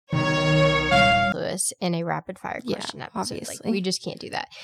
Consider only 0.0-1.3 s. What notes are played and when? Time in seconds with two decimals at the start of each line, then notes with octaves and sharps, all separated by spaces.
0.13 B1 D#3 C#5
0.92 D#1 G3 F5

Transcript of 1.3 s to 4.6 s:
Lewis in a rapid fire Yeah, question episode. obviously. Like, we just can't do that.